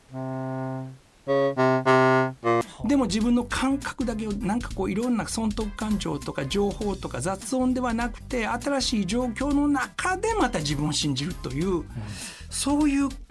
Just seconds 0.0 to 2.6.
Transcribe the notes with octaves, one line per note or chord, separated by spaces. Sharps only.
C3
C#3
C3
C3
A#2